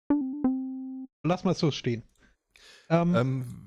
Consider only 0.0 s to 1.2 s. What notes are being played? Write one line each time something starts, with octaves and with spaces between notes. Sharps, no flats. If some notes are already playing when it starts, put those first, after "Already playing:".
D4
C4
D4
C4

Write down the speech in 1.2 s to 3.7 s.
lass mal so stehen. Ähm, ähm,